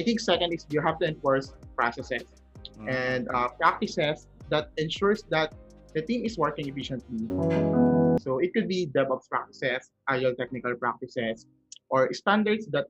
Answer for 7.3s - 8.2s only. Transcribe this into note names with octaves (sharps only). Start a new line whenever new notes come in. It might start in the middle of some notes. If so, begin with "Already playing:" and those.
Already playing: F#2
E3
G#3
B3
E3